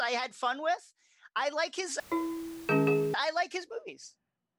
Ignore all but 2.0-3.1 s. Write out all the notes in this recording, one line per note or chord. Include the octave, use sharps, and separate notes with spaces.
E4
D#3 G#3 C#4 G#4
G#4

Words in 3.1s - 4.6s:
I like his movies.